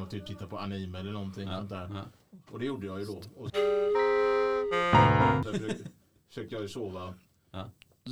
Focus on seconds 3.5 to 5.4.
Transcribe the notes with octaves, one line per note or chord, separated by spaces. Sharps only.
G3 G#4
C4 A#5 B6
F3
D2 G#2 B2 B4 A#5
D3 A#3 C4 B5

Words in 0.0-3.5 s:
och typ titta på anime eller någonting Ja, sånt där. ja. Och det gjorde jag ju då. Och